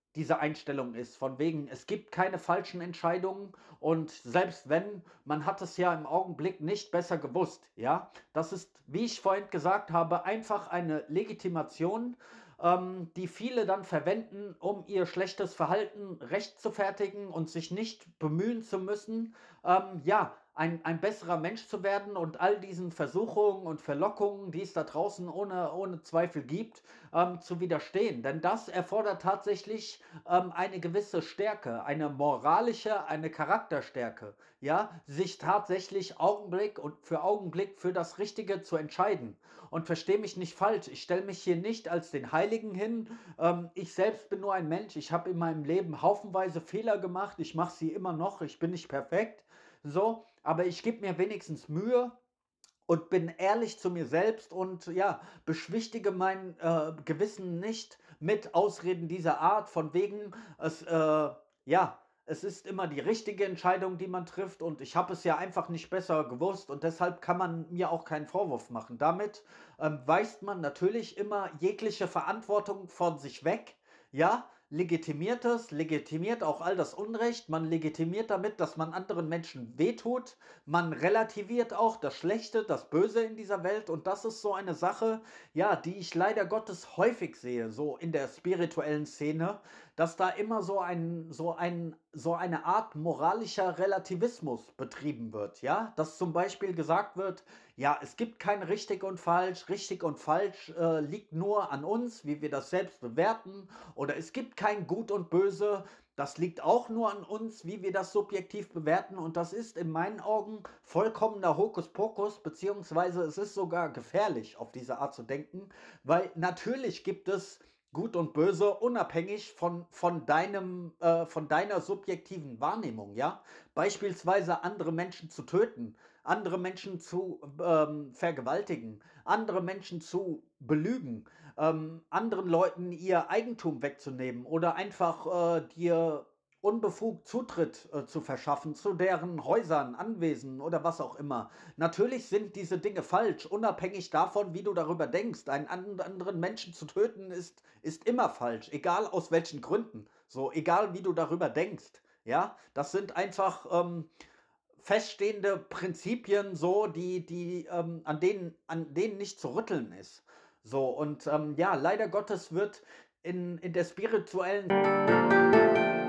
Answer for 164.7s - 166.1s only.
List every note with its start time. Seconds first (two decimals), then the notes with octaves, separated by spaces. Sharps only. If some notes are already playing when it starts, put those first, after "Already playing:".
Already playing: D3 G3 A#3 D5
164.84 A4
165.07 A#2 F3 A#3 A4
165.30 G4
165.53 A#2 F3 A3 A4
165.75 G5